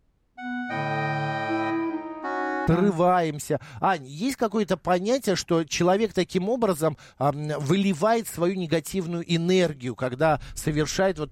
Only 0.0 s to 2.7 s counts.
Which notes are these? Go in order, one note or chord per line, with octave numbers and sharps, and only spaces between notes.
B3 F#5
A2 D3 D#5 G5
E4
D#4
C#4 F#4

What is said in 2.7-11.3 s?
далее. Срываемся. Ань, есть какое-то понятие, что человек таким образом выливает свою негативную энергию, когда совершает вот